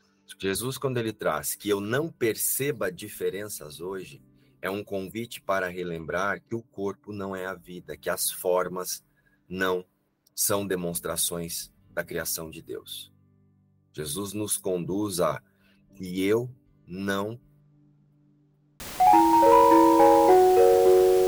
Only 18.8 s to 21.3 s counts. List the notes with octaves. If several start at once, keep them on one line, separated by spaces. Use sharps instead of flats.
F#5
G#5
E4 A#5
A#5
A#4 C#5
B5
E4 A#5
A#4 C#5 G#5
F#4 F#5
A#4 C#5
F#4